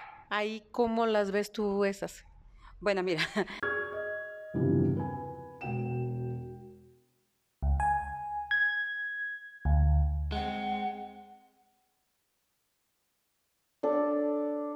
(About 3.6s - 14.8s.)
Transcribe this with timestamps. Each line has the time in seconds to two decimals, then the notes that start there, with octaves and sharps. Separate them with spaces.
3.63 G#4 D5 C#6 F6 G#6
3.92 D#5
4.54 F#1 E2 G2 C3 E3 F3
4.97 B4 G#5
5.61 E1 F#4 G5 E7
7.63 C#2
7.80 G#5
8.51 G#6
9.65 D2
10.32 G#3 C4 F#5
13.83 D4 A4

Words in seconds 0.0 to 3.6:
Ahí, ¿cómo las ves tú esas? Bueno, mira,